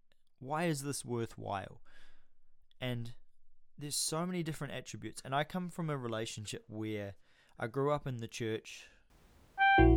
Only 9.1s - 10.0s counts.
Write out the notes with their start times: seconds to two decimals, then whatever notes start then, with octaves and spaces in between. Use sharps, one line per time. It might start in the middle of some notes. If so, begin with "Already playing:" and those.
9.59 G5
9.78 A#1 E4 F#4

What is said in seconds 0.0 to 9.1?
why is this worthwhile? And there's so many different attributes and I come from a relationship where I grew up in the church.